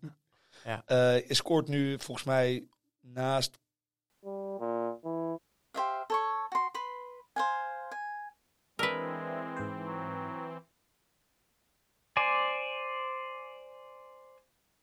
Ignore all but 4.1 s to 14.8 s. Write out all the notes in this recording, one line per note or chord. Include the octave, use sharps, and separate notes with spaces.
G3
A#2
E3
G4 C5 E5 F5
A4 C#5 C#6
F#4 C6
B4 B5 C6
C5 F5 G#5
G#5
E3 G#3 C4 D4 A#4 B4 E5
G#2 C5
F#3
C5 D5 G#5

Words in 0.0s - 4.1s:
Ja. Hij scoort nu volgens mij naast...